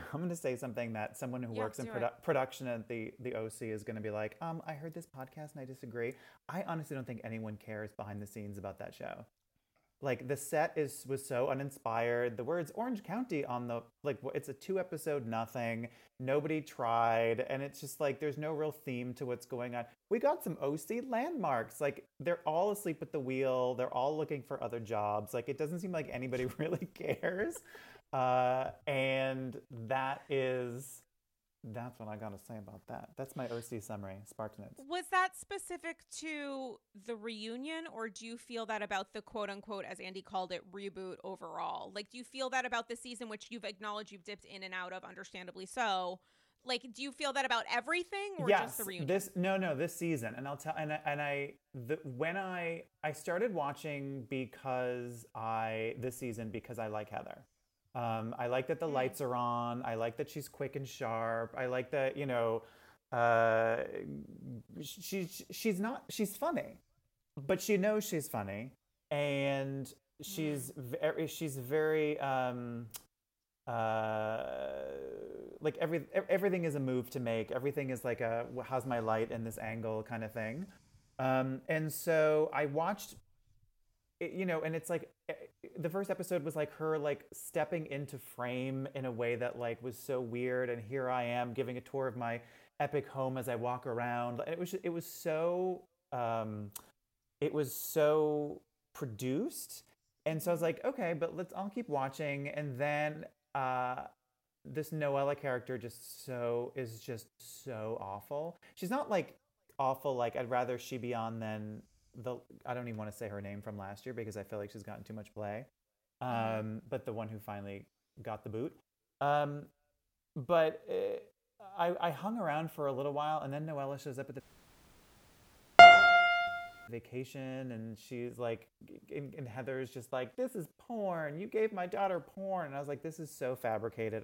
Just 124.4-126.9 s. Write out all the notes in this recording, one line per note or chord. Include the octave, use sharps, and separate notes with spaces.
F5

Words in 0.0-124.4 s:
I'm going to say something that someone who Yeah, works in produ- production at the the OC is going to be like. Um, I heard this podcast and I disagree. I honestly don't think anyone cares behind the scenes about that show. Like the set is was so uninspired. The words Orange County on the like it's a two episode nothing. Nobody tried, and it's just like there's no real theme to what's going on. We got some OC landmarks. Like they're all asleep at the wheel. They're all looking for other jobs. Like it doesn't seem like anybody really cares. Uh, and that is that's what I gotta say about that. That's my OC summary. Spartanets. Was that specific to the reunion, or do you feel that about the quote unquote, as Andy called it, reboot overall? Like, do you feel that about the season, which you've acknowledged you've dipped in and out of, understandably so? Like, do you feel that about everything, or just the reunion? This no no this season, and I'll tell and I, and I the, when I I started watching because I this season because I like Heather. Um, I like that the lights are on. I like that she's quick and sharp. I like that you know uh, she's she's not she's funny, but she knows she's funny, and she's very she's very um, uh, like every everything is a move to make. Everything is like a how's my light in this angle kind of thing. Um, and so I watched, you know, and it's like eh, the first episode was like her like stepping into frame in a way that like was so weird. And here I am giving a tour of my epic home as I walk around. And it was just, it was so um, it was so produced. And so I was like, okay, but let's I'll keep watching. And then uh this Noella character just so is just so awful. She's not like awful like I'd rather she be on than the I don't even want to say her name from last year because I feel like she's gotten too much play. Um but the one who finally got the boot. Um but uh, I, I hung around for a little while and then Noella shows up at the